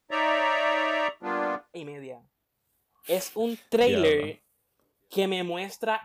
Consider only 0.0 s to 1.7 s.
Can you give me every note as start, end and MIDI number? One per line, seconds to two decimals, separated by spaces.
0.11 1.08 63
0.11 1.08 73
0.11 1.08 74
0.11 1.08 76
0.11 1.08 82
1.23 1.55 55
1.23 1.55 58
1.23 1.55 59
1.23 1.55 62
1.23 1.55 65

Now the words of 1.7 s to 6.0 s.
y media. Es un trailer que me muestra